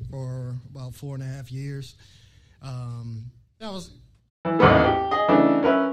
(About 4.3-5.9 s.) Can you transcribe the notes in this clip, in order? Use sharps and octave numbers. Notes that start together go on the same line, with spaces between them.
E3
A1 D#2 G#2 A#3 B3 A4
G4
G#4 D#5
C#3 E3 A3 D4 D#4
C#4 A#4 B4 E5